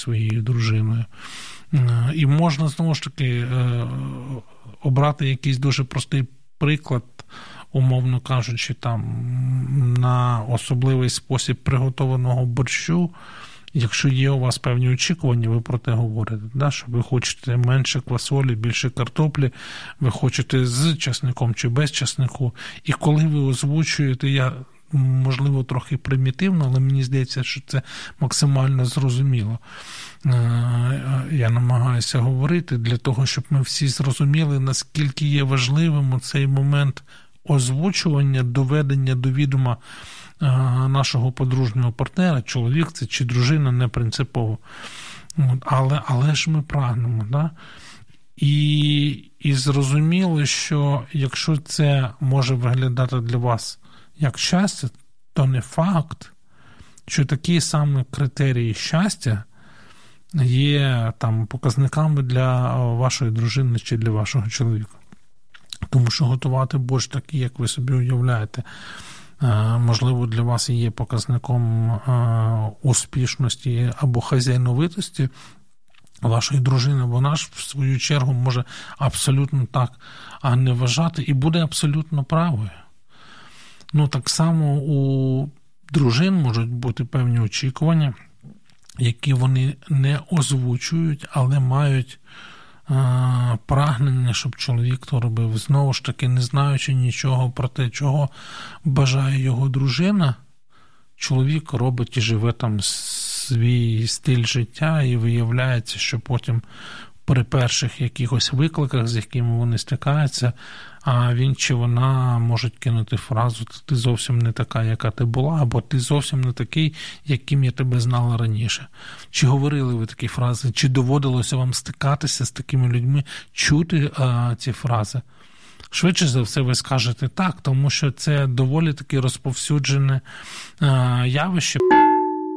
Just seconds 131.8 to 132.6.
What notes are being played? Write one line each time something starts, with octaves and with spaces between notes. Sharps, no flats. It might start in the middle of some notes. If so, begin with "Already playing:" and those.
Already playing: F#4
D#4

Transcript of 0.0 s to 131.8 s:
своєю дружиною. Е, і можна знову ж таки е, обрати якийсь дуже простий приклад, умовно кажучи, там на особливий спосіб приготованого борщу. Якщо є у вас певні очікування, ви про те говорите, да? що ви хочете менше квасолі, більше картоплі, ви хочете з часником чи без часнику. І коли ви озвучуєте, я можливо трохи примітивно, але мені здається, що це максимально зрозуміло. Е, я намагаюся говорити для того, щоб ми всі зрозуміли, наскільки є важливим цей момент озвучування, доведення до відома нашого подружнього партнера, чоловік це чи дружина не принципово. Але але ж ми прагнемо. Да? І і зрозуміли, що якщо це може виглядати для вас як щастя, то не факт, що такі самі критерії щастя є там показниками для вашої дружини чи для вашого чоловіка. Тому що готувати борщ такий, як ви собі уявляєте, можливо, для вас є показником успішності або хазяйновитості. Вашої дружини, вона ж в свою чергу може абсолютно так не вважати і буде абсолютно правою. Ну, так само у дружин можуть бути певні очікування, які вони не озвучують, але мають а, прагнення, щоб чоловік то робив. Знову ж таки, не знаючи нічого про те, чого бажає його дружина, чоловік робить і живе там свій стиль життя, і виявляється, що потім при перших якихось викликах, з якими вони стикаються, а він чи вона можуть кинути фразу Ти зовсім не така, яка ти була, або ти зовсім не такий, яким я тебе знала раніше. Чи говорили ви такі фрази, чи доводилося вам стикатися з такими людьми, чути а, ці фрази? Швидше за все, ви скажете так, тому що це доволі таки розповсюджене явище,